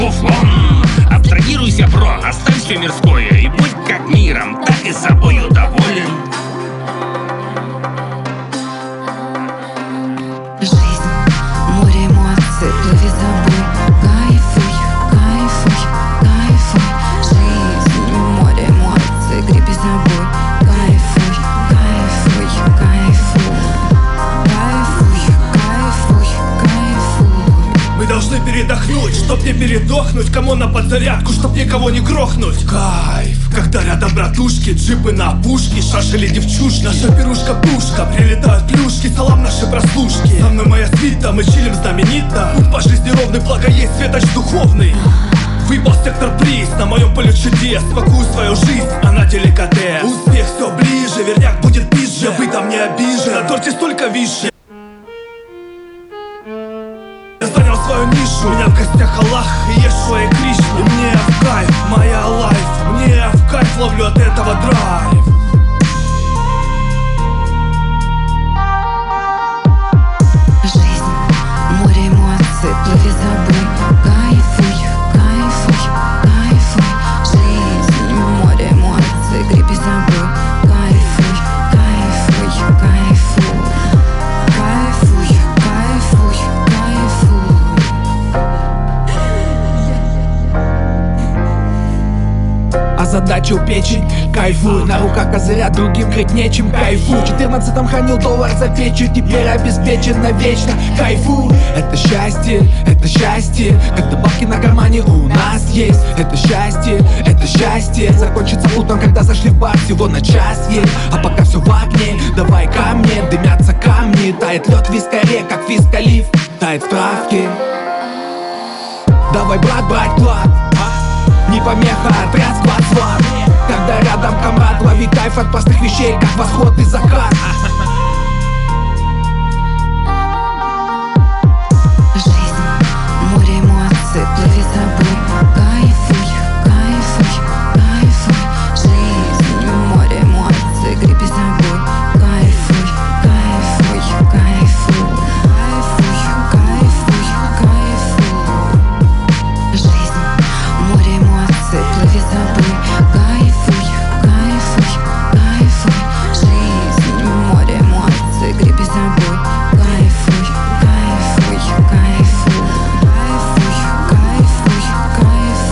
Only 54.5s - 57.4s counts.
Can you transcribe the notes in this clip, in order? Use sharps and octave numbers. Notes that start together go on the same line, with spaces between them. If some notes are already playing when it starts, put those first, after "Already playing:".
G#3
A#4
F4
G#4
A3
G4